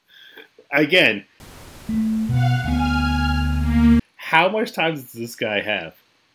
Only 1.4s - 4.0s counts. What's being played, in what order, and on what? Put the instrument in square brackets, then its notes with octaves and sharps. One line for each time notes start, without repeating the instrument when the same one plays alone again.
[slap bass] A3
[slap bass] B2 [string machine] F5 F#5
[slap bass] D2 B3 [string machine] G#5 F6
[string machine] A#3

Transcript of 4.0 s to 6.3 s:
how much time does this guy have?